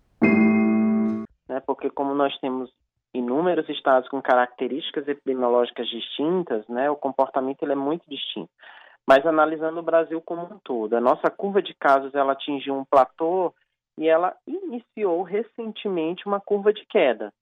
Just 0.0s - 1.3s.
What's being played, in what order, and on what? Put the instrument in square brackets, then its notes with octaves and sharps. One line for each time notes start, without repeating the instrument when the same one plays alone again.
[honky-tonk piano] A2 G3 C7 D#7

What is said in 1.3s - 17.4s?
né? Porque como nós temos inúmeros estados com características epidemiológicas distintas, né? O comportamento ele é muito distinto. Mas analisando o Brasil como um todo, a nossa curva de casos ela atingiu um platô e ela iniciou recentemente uma curva de queda.